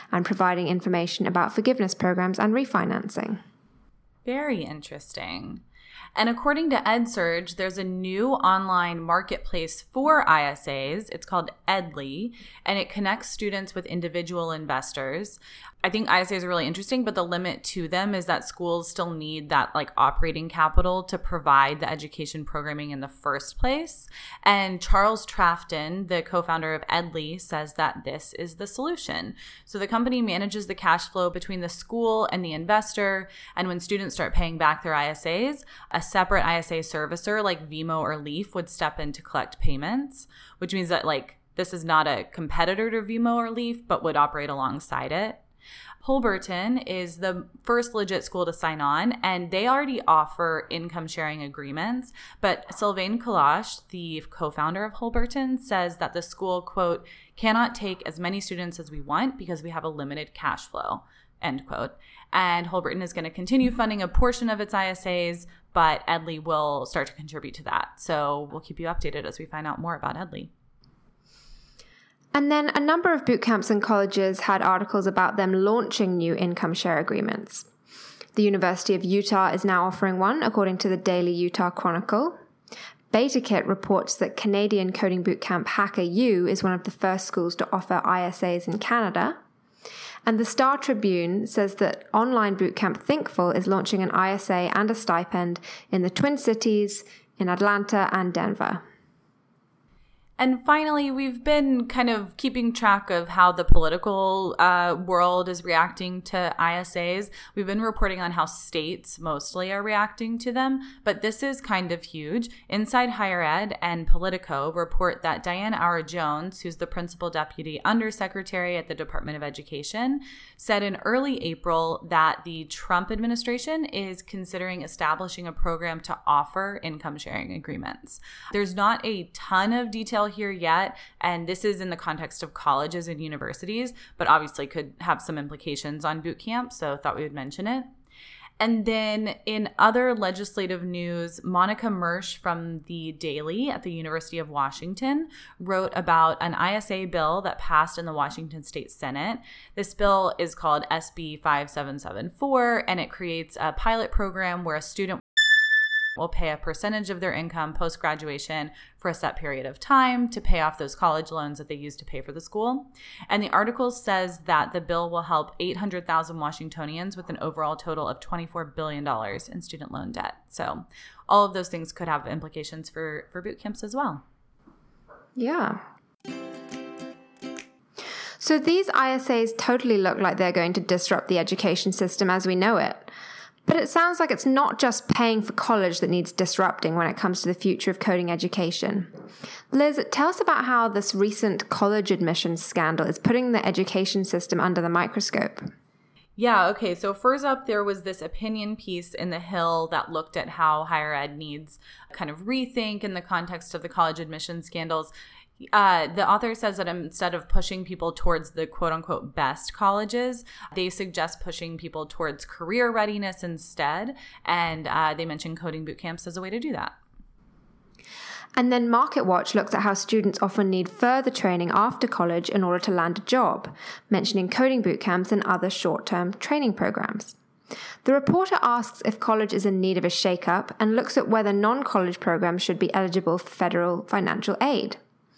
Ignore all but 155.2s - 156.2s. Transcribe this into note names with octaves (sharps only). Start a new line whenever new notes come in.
A6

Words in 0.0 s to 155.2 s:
and providing information about forgiveness programs and refinancing. Very interesting. And according to EdSurge, there's a new online marketplace for ISAs. It's called Edly, and it connects students with individual investors. I think ISAs are really interesting, but the limit to them is that schools still need that like operating capital to provide the education programming in the first place. And Charles Trafton, the co-founder of Edly, says that this is the solution. So the company manages the cash flow between the school and the investor. And when students start paying back their ISAs, a separate ISA servicer like Vemo or Leaf would step in to collect payments, which means that like this is not a competitor to Vemo or Leaf, but would operate alongside it. Holberton is the first legit school to sign on, and they already offer income sharing agreements. But Sylvain Kalache, the co founder of Holberton, says that the school, quote, cannot take as many students as we want because we have a limited cash flow, end quote. And Holberton is going to continue funding a portion of its ISAs, but Edly will start to contribute to that. So we'll keep you updated as we find out more about Edly. And then a number of boot camps and colleges had articles about them launching new income share agreements. The University of Utah is now offering one, according to the Daily Utah Chronicle. BetaKit reports that Canadian coding bootcamp HackerU is one of the first schools to offer ISAs in Canada. And the Star Tribune says that online bootcamp Thinkful is launching an ISA and a stipend in the Twin Cities, in Atlanta, and Denver. And finally, we've been kind of keeping track of how the political uh, world is reacting to ISAs. We've been reporting on how states mostly are reacting to them, but this is kind of huge. Inside Higher Ed and Politico report that Diane Auer Jones, who's the principal deputy undersecretary at the Department of Education, said in early April that the Trump administration is considering establishing a program to offer income sharing agreements. There's not a ton of detail here yet. And this is in the context of colleges and universities, but obviously could have some implications on boot camp. So thought we would mention it. And then in other legislative news, Monica Mursch from the Daily at the University of Washington wrote about an ISA bill that passed in the Washington State Senate. This bill is called SB 5774, and it creates a pilot program where a student